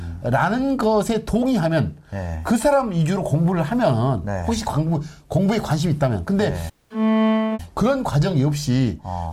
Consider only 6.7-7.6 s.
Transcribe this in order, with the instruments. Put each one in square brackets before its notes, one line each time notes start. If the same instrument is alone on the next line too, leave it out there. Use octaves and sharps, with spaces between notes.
[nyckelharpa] A3